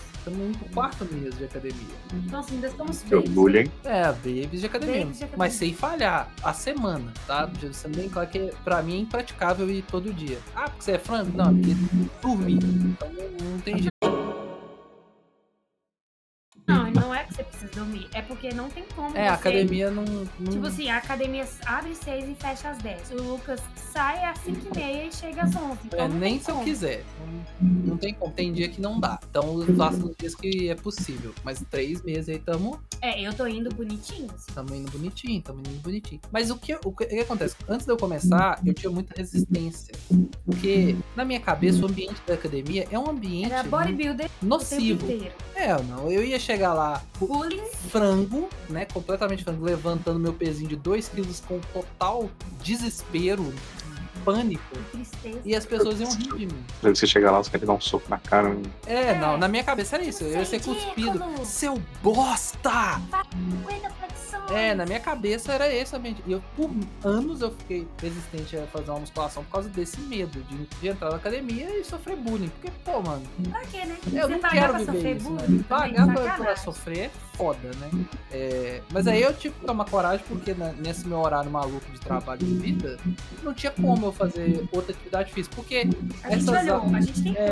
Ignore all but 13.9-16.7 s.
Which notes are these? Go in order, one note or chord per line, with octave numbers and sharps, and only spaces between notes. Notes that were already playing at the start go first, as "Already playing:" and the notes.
C#2 F3 D#4 F#4 A#4 C#5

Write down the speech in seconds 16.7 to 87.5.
Não, não é que você precisa dormir. É porque não tem como. é, a academia não. não- Tipo assim, a academia abre às seis e fecha às 10. O Lucas sai às 5 e meia e chega às 11. Então É, nem se eu como. quiser. Não, não tem como. Tem dia que não dá. Então eu faço nos dias que é possível. Mas três meses aí tamo, É, eu tô indo bonitinho. assim. tamo indo bonitinho, tamo indo bonitinho. Mas o que, o que o que acontece? Antes de eu começar, eu tinha muita resistência. Porque na minha cabeça o ambiente da academia é um ambiente Era bodybuilder nocivo. É, não. Eu ia chegar lá Bullying. frango, né? Completamente frango, levantando meu pezinho de 2 quilos com total desespero, pânico. Tristeza. E as pessoas iam rir de mim. Você chega lá, os caras dão um soco na cara. né? É, É. não, na minha cabeça era isso. Eu ia ser cuspido. Seu bosta! 50 flexões. É, na minha cabeça era esse ambiente. E eu, por anos, eu fiquei resistente a fazer uma musculação por causa desse medo de, de entrar na academia e sofrer bullying. Porque, pô, mano, Pra quê, né? eu Você não quero pra viver sofrer isso, bullying? né? Pagar pra, pra sofrer é foda, né? É, mas aí eu tive que tomar coragem porque né, nesse meu horário maluco de trabalho e de vida, não tinha como eu fazer outra atividade física. Porque A gente essas olhou, aulas- a gente tentou.